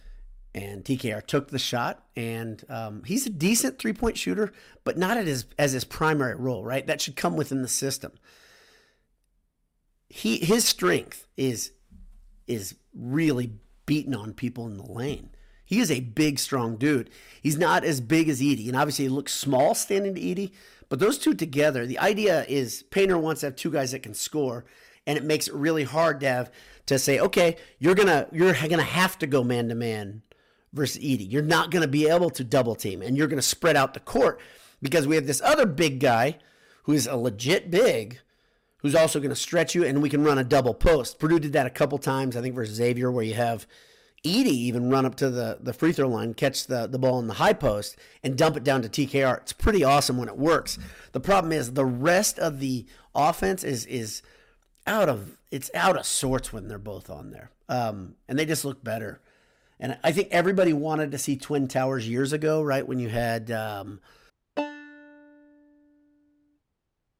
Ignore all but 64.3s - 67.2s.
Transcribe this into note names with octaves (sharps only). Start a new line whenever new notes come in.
D4 A5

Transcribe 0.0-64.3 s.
And TKR took the shot, and um, he's a decent three point shooter, but not as, as his primary role, right? That should come within the system. He his strength is is really beating on people in the lane. He is a big, strong dude. He's not as big as Edey, and obviously he looks small standing to Edey. But those two together, the idea is Painter wants to have two guys that can score, and it makes it really hard to have to say, okay, you're gonna you're gonna have to go man to man versus Edey. You're not gonna be able to double team, and you're gonna spread out the court because we have this other big guy who is a legit big who's also going to stretch you, and we can run a double post. Purdue did that a couple times, I think, versus Xavier, where you have Edey even run up to the, the free throw line, catch the, the ball in the high post, and dump it down to TKR. It's pretty awesome when it works. The problem is the rest of the offense is is out of it's out of sorts when they're both on there, um, and they just look better. And I think everybody wanted to see Twin Towers years ago, right? When you had, um,